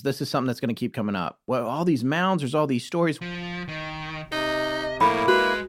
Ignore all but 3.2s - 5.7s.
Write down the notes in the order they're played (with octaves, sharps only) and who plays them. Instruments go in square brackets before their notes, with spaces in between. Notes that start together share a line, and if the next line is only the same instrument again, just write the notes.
[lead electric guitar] F3
D#3
[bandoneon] C3 [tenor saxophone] D#4 [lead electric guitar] D#5
[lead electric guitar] F2 A#4 [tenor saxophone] A2 [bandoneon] A#3 E4 [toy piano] B5
[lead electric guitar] G#3 [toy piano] F#4 [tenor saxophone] B4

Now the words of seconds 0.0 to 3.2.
This is something that's going to keep coming up. Well all these mounds there's all these stories.